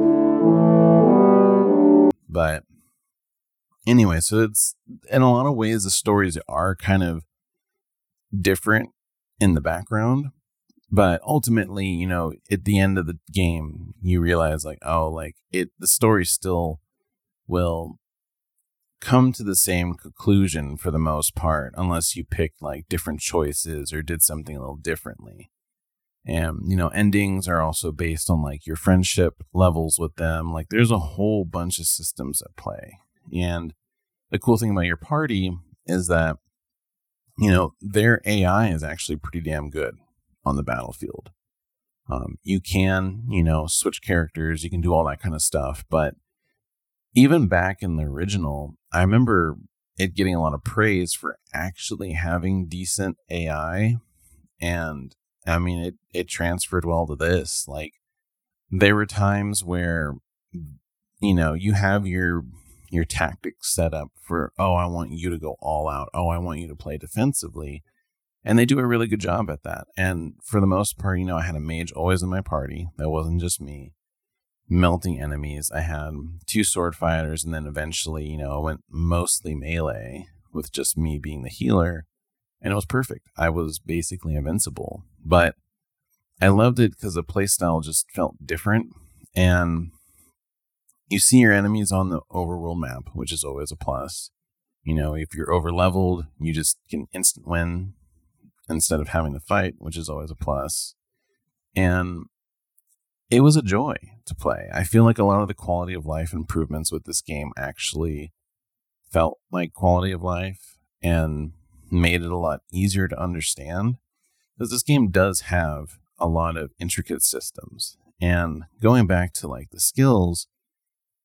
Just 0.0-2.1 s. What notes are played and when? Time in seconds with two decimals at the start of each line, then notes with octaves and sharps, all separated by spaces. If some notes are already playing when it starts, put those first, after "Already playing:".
Already playing: D3 A3 E4
0.40 A2 E3 A3
1.02 B2 G3 B3
1.64 F#3 A3 D4 G4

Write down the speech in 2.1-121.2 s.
But anyway, so it's in a lot of ways, the stories are kind of different in the background, but ultimately, you know, at the end of the game, you realize like, oh, like it, the story still will come to the same conclusion for the most part, unless you picked like different choices or did something a little differently. And, you know, endings are also based on like your friendship levels with them. Like there's a whole bunch of systems at play. And the cool thing about your party is that, you know, their AI is actually pretty damn good on the battlefield. Um, you can, you know, switch characters, you can do all that kind of stuff. But even back in the original, I remember it getting a lot of praise for actually having decent AI. And I mean, it, it transferred well to this. Like, there were times where, you know, you have your your tactics set up for, oh, I want you to go all out. Oh, I want you to play defensively. And they do a really good job at that. And for the most part, you know, I had a mage always in my party. That wasn't just me. Melting enemies. I had two sword fighters, and then eventually, you know, I went mostly melee with just me being the healer. And it was perfect. I was basically invincible. But I loved it because the playstyle just felt different. And you see your enemies on the overworld map, which is always a plus. You know, if you're over leveled, you just can instant win instead of having to fight, which is always a plus. And it was a joy to play. I feel like a lot of the quality of life improvements with this game actually felt like quality of life and made it a lot easier to understand because this game does have a lot of intricate systems. And going back to like the skills,